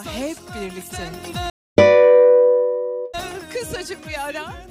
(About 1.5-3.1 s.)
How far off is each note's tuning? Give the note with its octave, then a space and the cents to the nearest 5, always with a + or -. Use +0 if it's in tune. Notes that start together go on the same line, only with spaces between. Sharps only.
F#4 +0 B4 +0 D5 +0